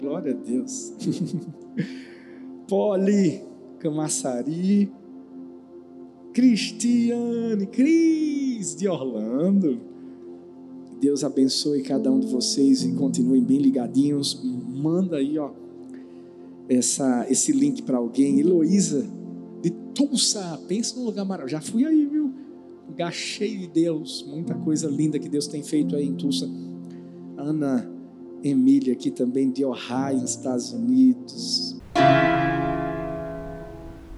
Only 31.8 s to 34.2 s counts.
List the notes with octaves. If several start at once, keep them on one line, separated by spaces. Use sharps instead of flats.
C#3 E3 E4 F4